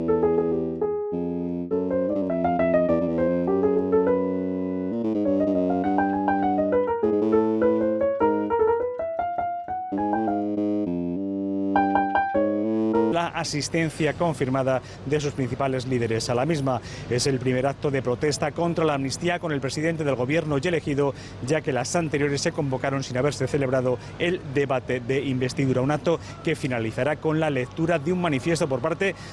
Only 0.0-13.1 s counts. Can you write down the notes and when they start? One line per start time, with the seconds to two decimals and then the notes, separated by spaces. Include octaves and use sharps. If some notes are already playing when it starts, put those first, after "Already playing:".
Already playing: E2
0.08 A4
0.23 G#4
0.38 G#4
0.51 G4
0.81 G#4
1.12 F2
1.70 F#2 A4
1.91 C5
2.07 G#2 D5
2.15 G2
2.22 F#2
2.29 F2 E5
2.44 F5
2.59 F2 E5
2.74 D#5
2.88 E2 D5
3.01 F2
3.08 E2
3.18 C5
3.28 F2
3.47 F#2 G4
3.63 G#4
3.77 G#4
3.92 A4
4.07 B4
4.92 A#2
5.03 A2
5.14 G#2
5.25 G2 C#5
5.40 D#5
5.46 G2
5.54 F#2 D#5
5.70 F5
5.84 G2 F#5
5.98 G5
6.13 G#5
6.28 G5
6.43 F#5
6.58 D#5
6.72 B4
6.87 A#4
7.02 A2 G#4
7.12 G#2
7.21 A2
7.32 A4
7.62 B4
7.81 C5
8.01 C#5
8.20 G#2 A#4
8.50 A#4
8.59 A4
8.67 A#4
8.80 B4
8.99 E5
9.19 F5
9.38 F5
9.68 F#5
9.92 G2
9.98 G#2 G#5
10.13 A2 G5
10.27 G#2 F5
10.57 G#2
10.86 F2
11.16 G2
11.76 G5
11.95 G5
12.15 G5
12.34 G#2 C#5
12.64 A2
12.93 A2 A#4